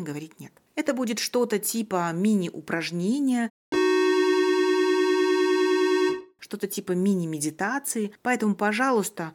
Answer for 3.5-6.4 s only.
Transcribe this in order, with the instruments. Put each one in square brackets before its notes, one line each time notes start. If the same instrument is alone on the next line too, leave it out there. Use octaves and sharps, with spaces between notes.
[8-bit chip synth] D#4 F#4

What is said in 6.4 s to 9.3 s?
что-то типа мини-медитации. Поэтому, пожалуйста,